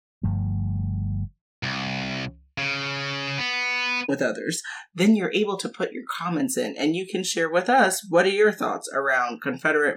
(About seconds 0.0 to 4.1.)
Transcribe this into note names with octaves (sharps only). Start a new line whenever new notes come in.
G1 G2 F3 A3
C2
C#3
B3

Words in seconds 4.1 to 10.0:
with others, then you're able to put your comments in and you can share with us what are your thoughts around Confederate